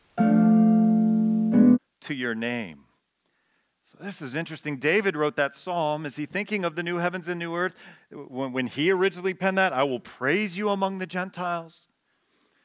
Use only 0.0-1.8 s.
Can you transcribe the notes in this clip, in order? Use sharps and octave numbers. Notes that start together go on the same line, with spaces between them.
F3 A3 D4 F5
B2 G#3 B3 D4